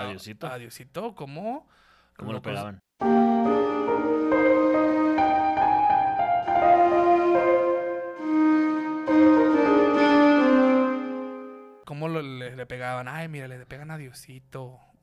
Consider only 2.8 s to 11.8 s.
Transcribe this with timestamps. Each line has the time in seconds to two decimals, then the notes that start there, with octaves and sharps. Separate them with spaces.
3.01 A#3 G4
3.45 D4 G#4
3.87 D#4 A#4
4.32 C5
4.74 D#5
5.18 G5
5.57 G5
5.62 G#5
5.90 G5
6.19 F5
6.48 F4 G5
6.55 F5
6.62 D#5
6.70 F5
6.92 D#5
7.35 C5
8.21 D#4
9.07 D#4 C5
9.37 A#4
9.52 D4
9.66 G#4
9.95 D4
10.38 C4